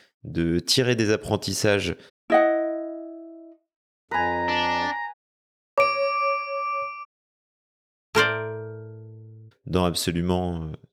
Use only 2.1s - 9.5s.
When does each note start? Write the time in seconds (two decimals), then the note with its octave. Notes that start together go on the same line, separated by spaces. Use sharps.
2.30 E4 D#5 F#5
4.11 F2 B4 G#5 A#5
4.48 D4
5.78 C#5 D6 D7
8.15 A2 A#4 C5 D5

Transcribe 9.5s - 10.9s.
dans absolument